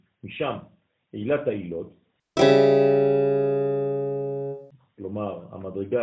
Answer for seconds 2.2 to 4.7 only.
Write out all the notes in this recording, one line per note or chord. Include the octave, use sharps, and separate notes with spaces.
C#3 G3 E5